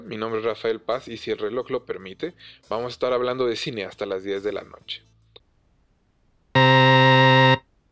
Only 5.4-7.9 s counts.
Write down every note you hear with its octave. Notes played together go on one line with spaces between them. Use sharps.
C3 A#5